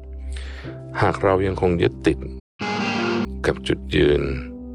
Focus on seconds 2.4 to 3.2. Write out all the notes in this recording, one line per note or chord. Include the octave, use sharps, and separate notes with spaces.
G#2 G3 A#3 G#4
G4
F4